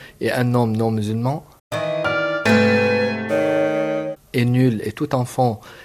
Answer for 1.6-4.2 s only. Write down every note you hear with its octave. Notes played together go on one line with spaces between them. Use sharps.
D#3 E3 D#5
D5 F6
G#2 C3 A3 C4 B4 G#5
D#3 C#5